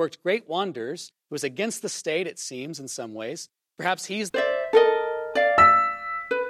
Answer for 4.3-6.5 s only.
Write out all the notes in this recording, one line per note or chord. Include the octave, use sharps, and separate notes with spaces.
C5 D5 E5
A4 A#4 D#5
D5 F5
E6 B6
B4